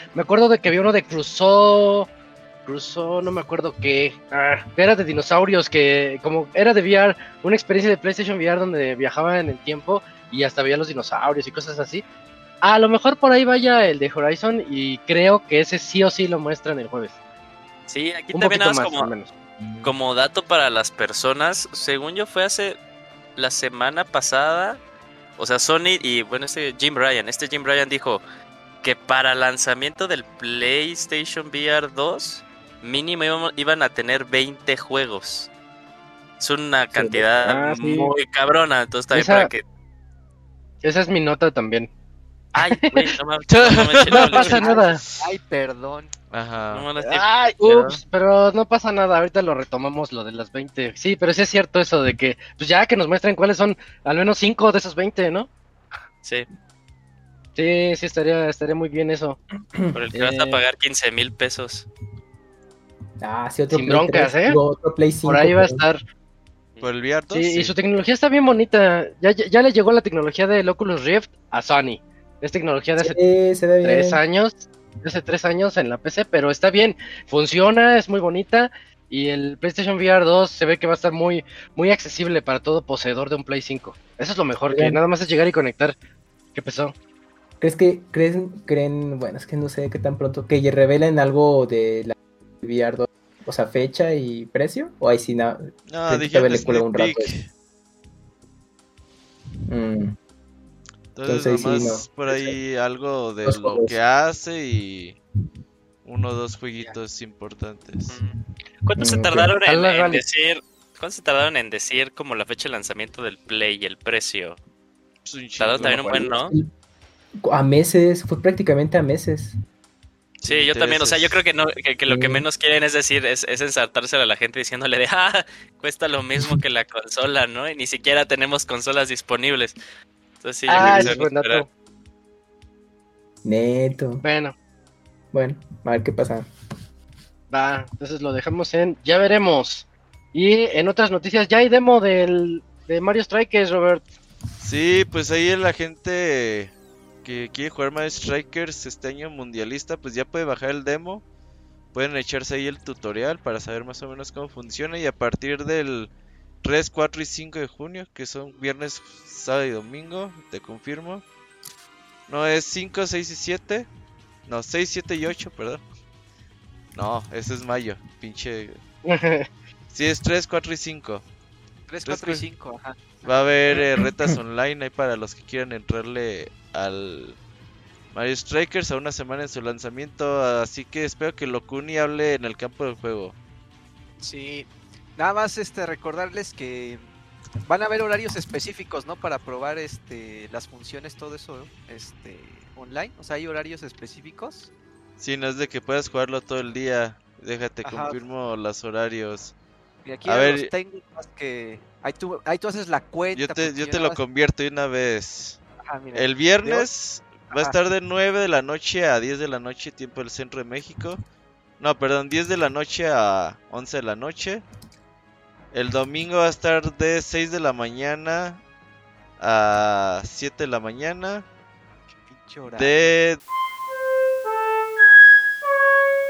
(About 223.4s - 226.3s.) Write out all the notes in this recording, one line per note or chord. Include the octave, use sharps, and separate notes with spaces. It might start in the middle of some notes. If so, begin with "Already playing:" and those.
C6
C5
A4
G#6
C#5